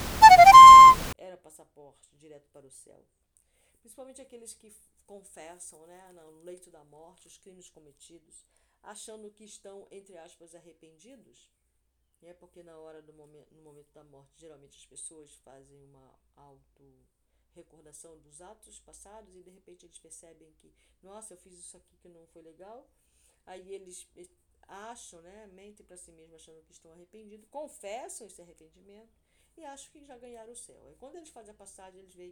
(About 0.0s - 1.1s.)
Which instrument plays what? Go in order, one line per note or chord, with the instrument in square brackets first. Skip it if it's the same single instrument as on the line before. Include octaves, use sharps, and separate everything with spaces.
[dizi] A5
F#5
F5
G5
C6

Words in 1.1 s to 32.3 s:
era passaporte direto para o céu. Principalmente aqueles que confessam né, no leito da morte os crimes cometidos, achando que estão, entre aspas, arrependidos. É porque na hora do momento, no momento da morte, geralmente as pessoas fazem uma auto recordação dos atos passados e de repente eles percebem que, nossa, eu fiz isso aqui que não foi legal. Aí eles acham, né, mentem para si mesmos achando que estão arrependidos, confessam esse arrependimento e acham que já ganharam o céu. E quando eles fazem a passagem, eles veem